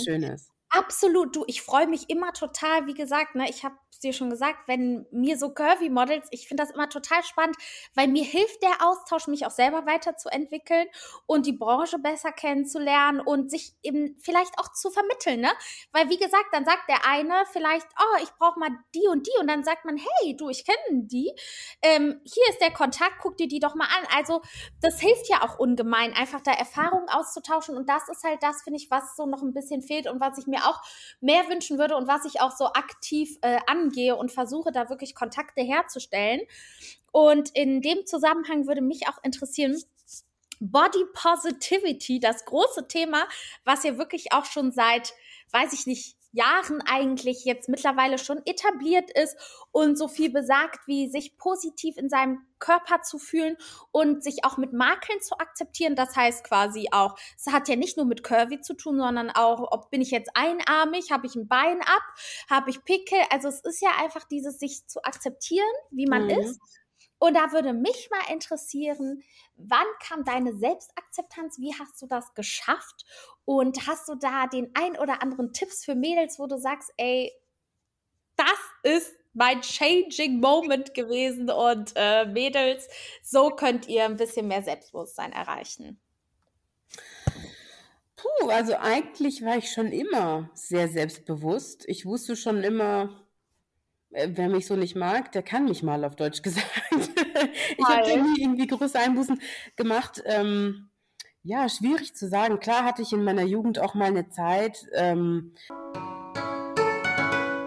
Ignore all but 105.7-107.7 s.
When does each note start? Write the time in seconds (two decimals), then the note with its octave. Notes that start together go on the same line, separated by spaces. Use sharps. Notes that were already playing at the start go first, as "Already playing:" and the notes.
Already playing: C#4 E4
105.94 F#3
106.35 C#4 E4
106.76 F#3 A4
107.04 F#5
107.18 C#4 E4
107.32 B4